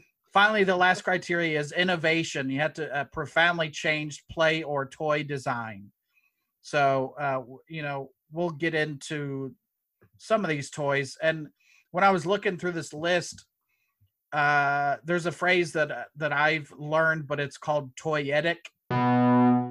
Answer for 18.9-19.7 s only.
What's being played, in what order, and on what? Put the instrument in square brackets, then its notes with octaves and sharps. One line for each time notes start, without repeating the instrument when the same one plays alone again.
[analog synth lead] B2